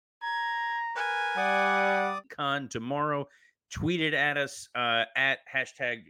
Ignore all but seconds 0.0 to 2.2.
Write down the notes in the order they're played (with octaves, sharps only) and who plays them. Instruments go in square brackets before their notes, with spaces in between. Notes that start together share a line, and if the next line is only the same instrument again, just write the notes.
[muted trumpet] A#5 [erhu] G#6
[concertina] A#4 B4 [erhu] G#5
[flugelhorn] G3 [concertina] D5 D6 D#6 [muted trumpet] F#5